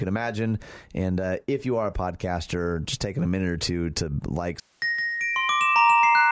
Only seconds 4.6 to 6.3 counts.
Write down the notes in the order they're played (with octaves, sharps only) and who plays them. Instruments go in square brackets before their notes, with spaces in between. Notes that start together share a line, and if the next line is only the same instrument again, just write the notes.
[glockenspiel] A#6
A#6
D7
C6
D6
E7
A#5
E7
C7
F#6